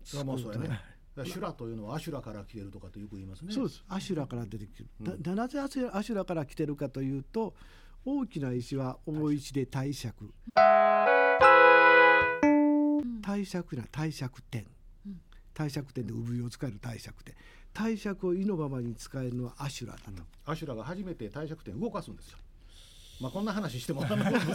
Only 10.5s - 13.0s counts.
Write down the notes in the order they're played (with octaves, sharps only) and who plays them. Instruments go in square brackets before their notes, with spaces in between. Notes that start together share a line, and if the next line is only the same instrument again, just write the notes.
[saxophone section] G#3 [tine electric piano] E5 F#5
[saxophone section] C#4 B4
[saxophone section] E3 G#4 B4 [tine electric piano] C5 G#5 E6
[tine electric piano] D4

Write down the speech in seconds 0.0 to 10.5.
それもそうやね。シュラというのはアシュラから来てるとかとよく言いますね。そうです。阿修羅から出てくる。うん、なぜ阿修羅から来てるかというと、大きな石は大石で帝釈、